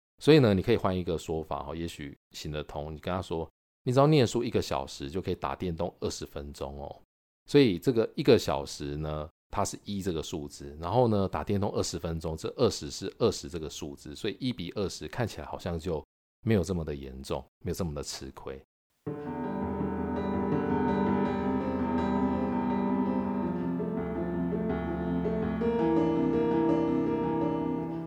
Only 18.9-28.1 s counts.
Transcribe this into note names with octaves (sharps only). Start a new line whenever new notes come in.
D3
E2
G3
E1
D3
E2
G3
E1
D3
E2
G3
E1
G3
C3
C4
E2
G3
C3
C4
E2
G3
C3
C4
E2
F3
C3
A3
D2
F3
C3
A3
D2
F3
C3
A3
D2
A#3
E3
D4
C3
A#3
E3
D4
C3
A#3
E3
D4
C3
E3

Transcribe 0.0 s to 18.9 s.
所以呢，你可以换一个说法哦，也许行得通。你跟他说，你只要念书一个小时就可以打电动二十分钟哦，所以这个一个小时呢，它是一这个数字，然后呢，打电动二十分钟，这二十是二十这个数字，所以一比二十看起来好像就没有这么的严重，没有这么的吃亏。